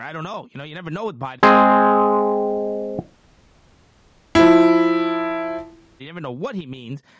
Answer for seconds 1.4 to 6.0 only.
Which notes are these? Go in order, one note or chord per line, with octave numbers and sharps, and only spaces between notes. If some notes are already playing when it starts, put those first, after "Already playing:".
G#3 C4 G#4
F3 E4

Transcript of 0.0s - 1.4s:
I don't know. You know, you never know with Biden.